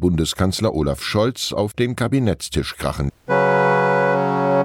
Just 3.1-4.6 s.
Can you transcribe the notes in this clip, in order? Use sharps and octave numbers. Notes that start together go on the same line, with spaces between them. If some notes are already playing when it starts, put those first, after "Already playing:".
C#3 F#3 C#4 B4